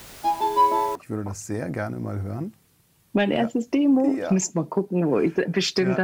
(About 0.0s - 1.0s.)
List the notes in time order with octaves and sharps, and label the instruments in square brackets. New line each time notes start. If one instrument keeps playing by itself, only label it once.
[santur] E4 [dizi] G#5
[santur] G#4 [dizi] A5
[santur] C#5 [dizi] B5
[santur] E4 [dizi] A5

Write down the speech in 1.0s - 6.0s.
Ich würde das sehr gerne mal hören. Mein ja. erstes Demo? Ja. Ich müsste mal gucken, wo ich bestimmt ja.